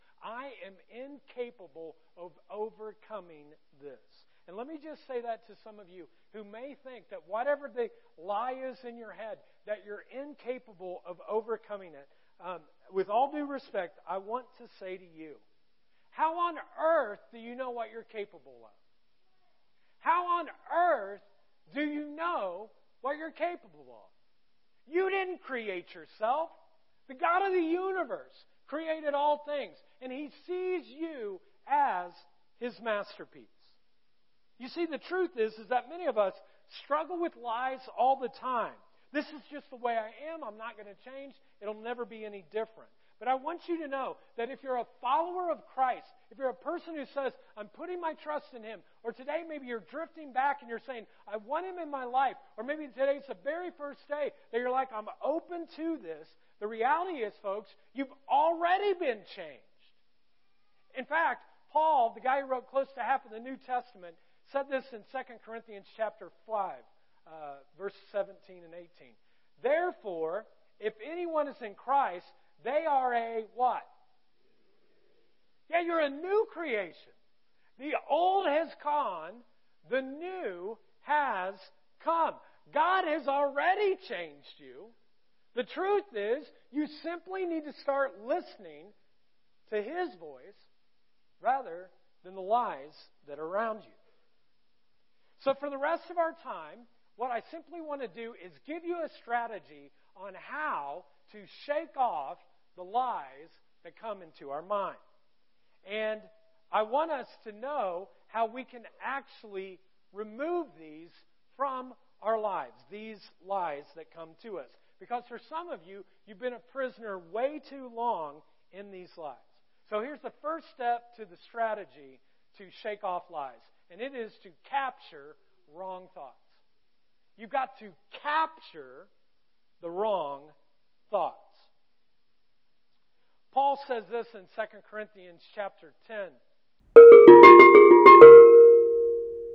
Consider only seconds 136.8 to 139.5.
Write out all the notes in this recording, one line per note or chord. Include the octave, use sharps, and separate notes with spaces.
A#4
G#4
F4
G4
G4
G#4
F4
G4
A#4